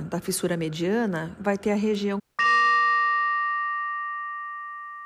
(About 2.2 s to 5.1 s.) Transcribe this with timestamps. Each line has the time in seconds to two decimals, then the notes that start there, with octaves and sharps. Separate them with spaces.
2.39 D6 A#6 E7 F7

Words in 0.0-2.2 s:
da fissura mediana, vai ter a região